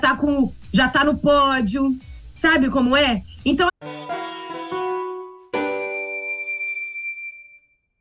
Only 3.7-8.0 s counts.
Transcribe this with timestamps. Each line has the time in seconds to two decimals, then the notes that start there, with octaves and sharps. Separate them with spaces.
3.81 D3 B3
4.09 A#3 E4 F#4 F5
4.50 B3 E4
4.72 F#4
5.54 D4 G4 B4 D7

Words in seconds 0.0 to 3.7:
tá com, já tá no pódio. Sabe como é? Então,